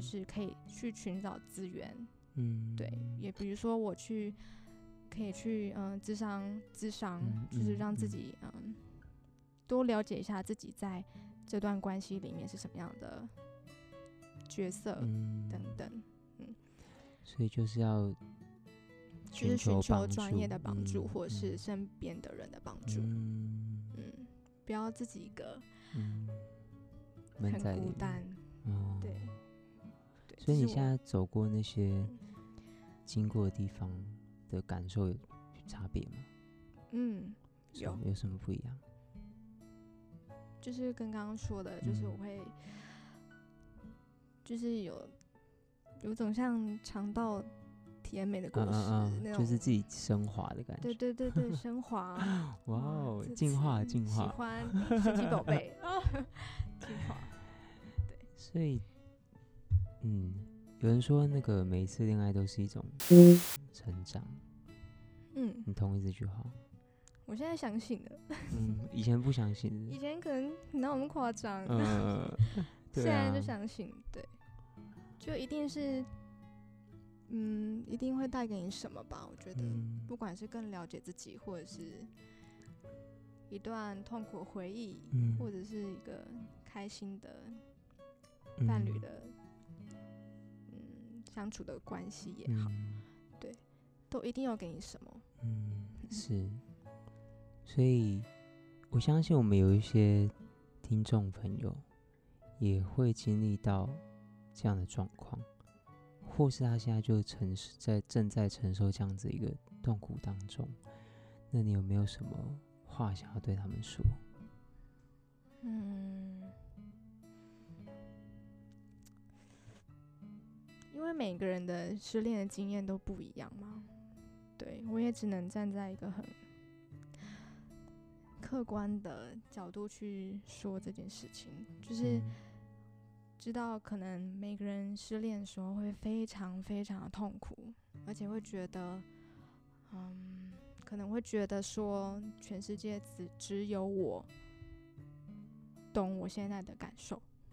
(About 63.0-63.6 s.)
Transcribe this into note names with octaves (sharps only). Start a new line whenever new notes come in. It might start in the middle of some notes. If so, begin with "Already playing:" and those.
F3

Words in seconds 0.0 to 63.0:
是可以去寻找资源，嗯。对，也比如说我去可以去嗯智商智商，嗯就是嗯嗯让自己嗯多了解一下自己在这段关系里面是什么样的角色、等等嗯，所以就是要就是寻求专业的帮助，嗯或者是身边的人的帮助，嗯。嗯，不要自己一个很孤单，哦，对。对，所以你现在走过那些嗯。经过的地方的感受有差别吗？嗯有有什么不一样？就是跟刚刚说的，就是我嗯会，就是有有种像尝到甜美的果实、那种，就是自己升华的感觉。对对对对升华，哇哦，进化进化。喜欢诶神奇宝贝 啊，进化，对 所以，嗯，有人说那个每一次恋爱都是一种